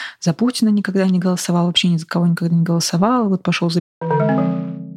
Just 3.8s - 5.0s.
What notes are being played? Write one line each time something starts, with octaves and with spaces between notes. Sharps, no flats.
E3
D3
G#3
C4
F3